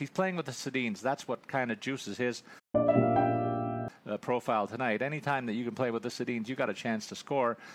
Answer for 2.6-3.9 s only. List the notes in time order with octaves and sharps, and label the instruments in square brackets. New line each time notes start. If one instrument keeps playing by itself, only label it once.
[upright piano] A#1 D5
E5
A#2 G3
F5
A#1 G5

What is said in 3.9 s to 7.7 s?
uh, profile tonight. Anytime that you can play with the Sedins, you've got a chance to score.